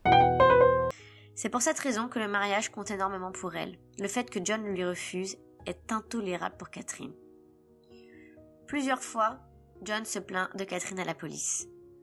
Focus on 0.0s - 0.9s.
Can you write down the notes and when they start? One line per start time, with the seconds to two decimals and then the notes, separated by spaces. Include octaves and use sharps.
0.05 E2 B2 F#5
0.12 G5
0.20 F#5
0.40 C5
0.50 B4
0.61 C5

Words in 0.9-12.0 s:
C'est pour cette raison que le mariage compte énormément pour elle. Le fait que John lui refuse est intolérable pour Catherine. Plusieurs fois, John se plaint de Catherine à la police.